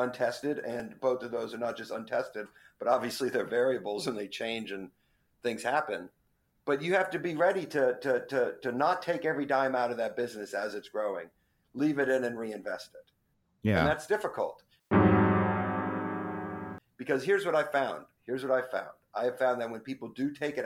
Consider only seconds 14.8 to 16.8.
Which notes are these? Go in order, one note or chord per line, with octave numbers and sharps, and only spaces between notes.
F2 G#2 F#3 G3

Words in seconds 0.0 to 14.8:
untested, and both of those are not just untested, but obviously they're variables and they change and things happen. But you have to be ready to, to, to, to not take every dime out of that business as it's growing, leave it in and reinvest it. Yeah. And that's difficult.